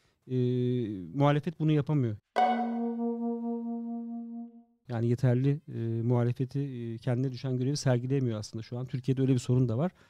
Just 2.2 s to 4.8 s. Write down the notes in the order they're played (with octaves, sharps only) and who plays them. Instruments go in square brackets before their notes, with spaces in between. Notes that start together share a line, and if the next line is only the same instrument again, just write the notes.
[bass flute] A#3 [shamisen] E5 F#5